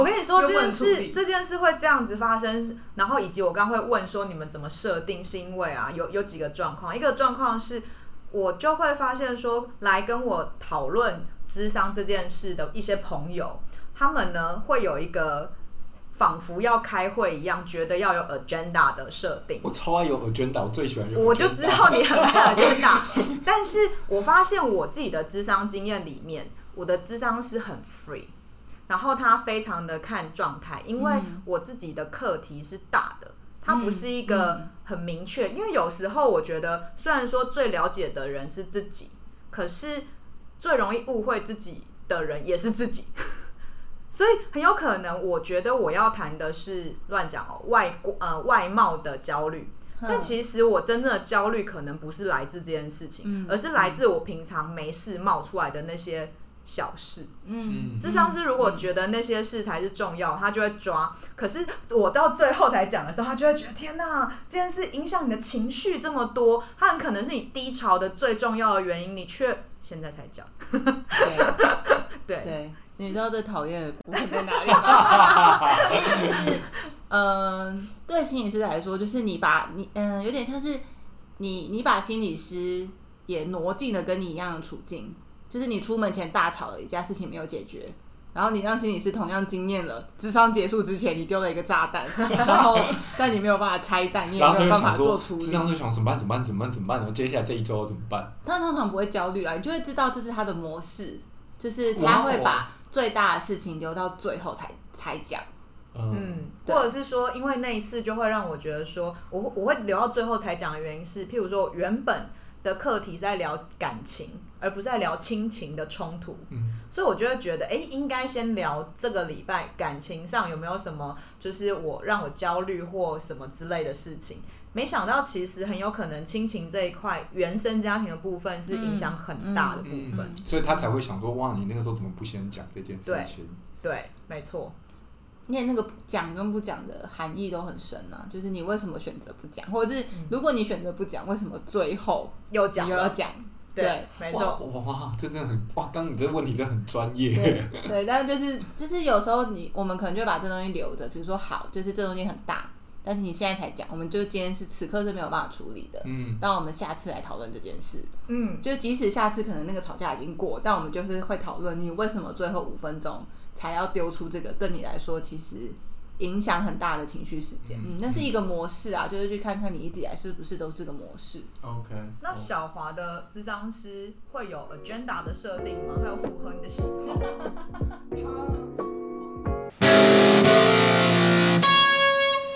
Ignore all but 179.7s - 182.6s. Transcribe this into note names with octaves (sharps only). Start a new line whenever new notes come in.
G#2 C3 C#4 A4
A#2 F3 A3 F#4
C#5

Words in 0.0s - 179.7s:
我跟你说，这件事这件事会这样子发生，然后以及我刚会问说你们怎么设定，是因为啊，有有几个状况。一个状况是，我就会发现说，来跟我讨论咨商这件事的一些朋友，他们呢会有一个 仿佛要开会一样，觉得要有 agenda 的设定。我超爱有 agenda，我最喜欢有 agenda。我就知道你很爱 agenda，但是我发现我自己的咨商经验里面。我的咨商是很 free，然后他非常的看状态，因为我自己的课题是大的，它不是一个很明确。因为有时候我觉得，虽然说最了解的人是自己，可是最容易误会自己的人也是自己，所以很有可能，我觉得我要谈的是乱讲哦，外呃外貌的焦虑，但其实我真正的焦虑可能不是来自这件事情，而是来自我平常没事冒出来的那些。小事，嗯，智商师如果觉得那些事才是重要，他就会抓。可是我到最后才讲的时候，他就会觉得天哪，这件事影响你的情绪这么多，他很可能是你低潮的最重要的原因，你却现在才讲。对， 对，你知道最讨厌的部分在哪里吗？就是，嗯、呃，对心理师来说，就是你把你，嗯、呃，有点像是你，你把心理师也挪进了跟你一样的处境。就是你出门前大吵了一架，事情没有解决，然后你让心理师同样经验了，智商结束之前你丢了一个炸弹， 然后但你没有办法拆弹，你也没有办法做出。智商就想怎么办？怎么办？怎么办？怎么办？然后接下来这一周怎么办？他通常不会焦虑啊，你就会知道这是他的模式，就是他会把最大的事情留到最后才才讲。嗯，或者是说，因为那一次就会让我觉得说，我我会留到最后才讲的原因是，譬如说原本。的课题是在聊感情，而不是在聊亲情的冲突。嗯，所以我就会觉得，哎、欸，应该先聊这个礼拜感情上有没有什么，就是我让我焦虑或什么之类的事情。没想到其实很有可能亲情这一块原生家庭的部分是影响很大的部分，嗯嗯嗯、所以他才会想说，哇，你那个时候怎么不先讲这件事情？对，对，没错。因为那个讲跟不讲的含义都很深啊，就是你为什么选择不讲，或者是如果你选择不讲，为什么最后又讲又要讲？对，没错。哇，这真的很哇！刚刚你这个问题真的很专业。对， 对，但是就是就是有时候你我们可能就把这东西留着，比如说好，就是这东西很大，但是你现在才讲，我们就今天是此刻是没有办法处理的。嗯。那我们下次来讨论这件事。嗯。就即使下次可能那个吵架已经过，但我们就是会讨论你为什么最后五分钟。才要丢出这个，对你来说其实影响很大的情绪事件。嗯，那是一个模式啊，就是去看看你一直以来是不是都是这个模式。OK。那小华的咨商师会有 agenda 的设定吗？还有符合你的喜好？